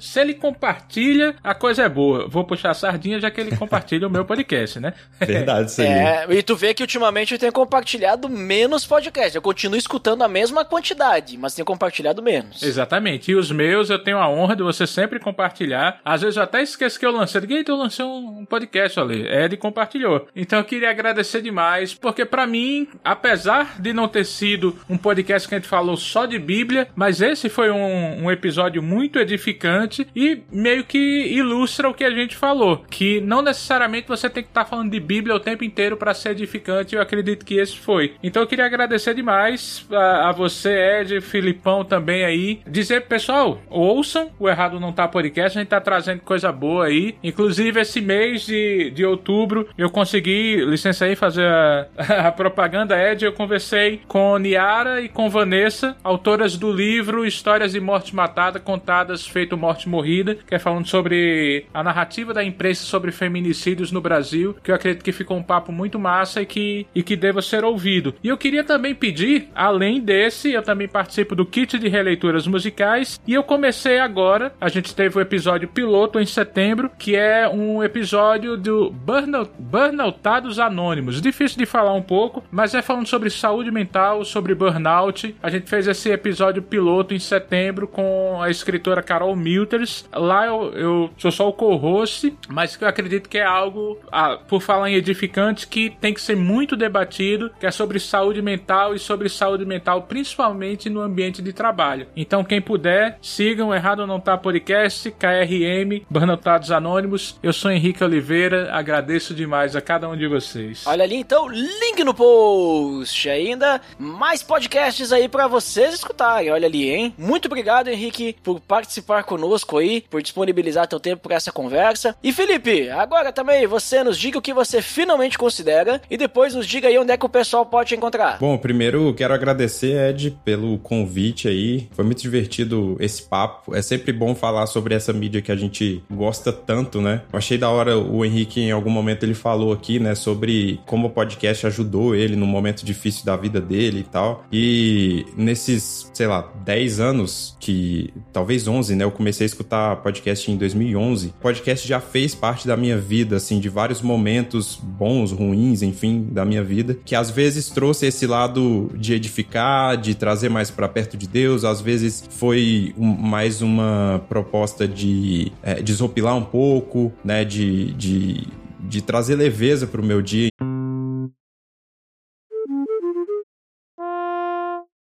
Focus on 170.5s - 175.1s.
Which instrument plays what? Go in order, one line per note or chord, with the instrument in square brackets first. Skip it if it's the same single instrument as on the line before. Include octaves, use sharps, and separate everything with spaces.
[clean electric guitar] C3
[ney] A4
C#4
A4
F4
F4
G#4
[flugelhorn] F4